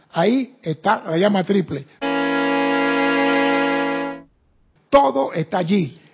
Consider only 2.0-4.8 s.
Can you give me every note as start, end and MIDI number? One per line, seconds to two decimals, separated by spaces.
2.02 4.19 52
2.02 4.19 58
2.02 4.19 61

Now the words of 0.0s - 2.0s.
Ahí está la llama triple.